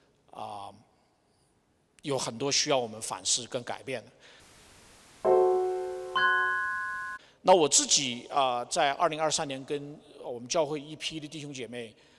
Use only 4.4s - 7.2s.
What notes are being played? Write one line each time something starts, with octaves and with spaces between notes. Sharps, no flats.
F#4 A4 C5
C6 F#6 G#6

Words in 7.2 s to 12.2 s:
那我自己啊，在二零二三年跟我们教会一批的弟兄姐妹